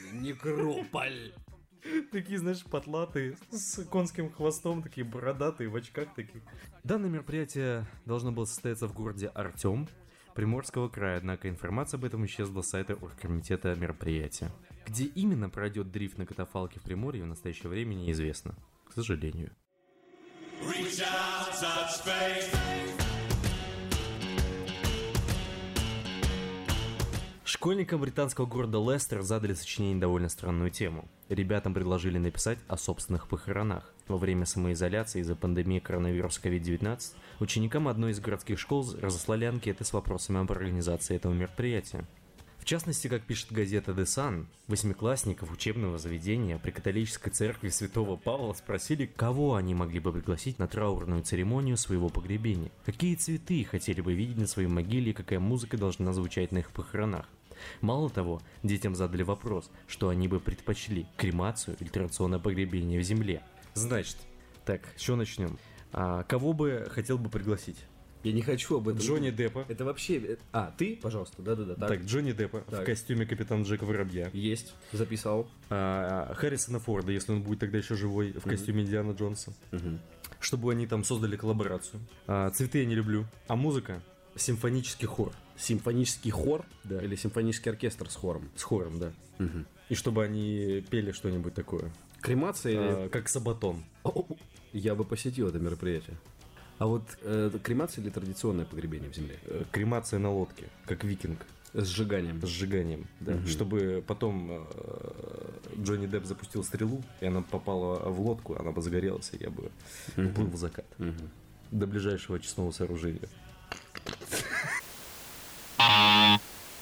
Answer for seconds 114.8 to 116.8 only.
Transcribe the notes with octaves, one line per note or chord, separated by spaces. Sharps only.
A#2
G#2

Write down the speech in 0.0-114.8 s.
Некрополь. Такие, знаешь, потлатые, с конским хвостом, такие бородатые, в очках таких. Данное мероприятие должно было состояться в городе Артем, Приморского края, однако информация об этом исчезла с сайта оргкомитета мероприятия. Где именно пройдет дрифт на катафалке в Приморье в настоящее время неизвестно, к сожалению. Reach out, touch faith. Школьникам британского города Лестер задали сочинение довольно странную тему. Ребятам предложили написать о собственных похоронах. Во время самоизоляции из-за пандемии коронавируса COVID-19 ученикам одной из городских школ разослали анкеты с вопросами об организации этого мероприятия. Частности, как пишет газета The Sun, восьмиклассников учебного заведения при католической церкви святого Павла спросили, кого они могли бы пригласить на траурную церемонию своего погребения, какие цветы хотели бы видеть на своей могиле и какая музыка должна звучать на их похоронах. Мало того, детям задали вопрос, что они бы предпочли– кремацию или традиционное погребение в земле. Значит, так, что начнем? А, кого бы хотел бы пригласить? Я не хочу об этом. Джонни Деппа. Это вообще... э, А, ты, пожалуйста, да-да-да. Так, Джонни Деппа в Так. костюме капитана Джека Воробья. Есть, записал. А, Харрисона Форда, если он будет тогда еще живой, в костюме Индиана Джонса. Чтобы они там создали коллаборацию. А, цветы я не люблю. А музыка? Симфонический хор. Симфонический хор Да. или симфонический оркестр с хором? С хором, да. И чтобы они пели что-нибудь такое. Кремация или... А, как Сабатон. Я бы посетил это мероприятие. А вот э, кремация или традиционное погребение в земле? Э, Кремация на лодке, как викинг. С сжиганием. С сжиганием, да. Чтобы потом э, Джонни Депп запустил стрелу, и она попала в лодку, она бы загорелась, и я бы уплыл в закат. До ближайшего очистного сооружения.